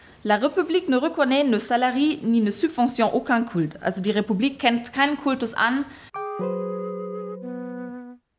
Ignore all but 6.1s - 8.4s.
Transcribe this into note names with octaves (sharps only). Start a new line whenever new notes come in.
G#4 G5 D6
F#3 B4 C5
B3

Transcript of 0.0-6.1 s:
La République ne reconnaît ne salarie ni ne subvention aucun culte. Also die Republik kennt keinen Kultus an,